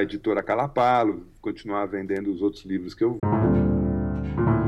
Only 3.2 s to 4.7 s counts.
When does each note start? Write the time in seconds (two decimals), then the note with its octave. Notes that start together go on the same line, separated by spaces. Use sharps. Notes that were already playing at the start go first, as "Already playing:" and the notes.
3.23 G#2
3.32 A2
3.41 D2 A#2 D3 G3 C4
4.37 A#2
4.47 A2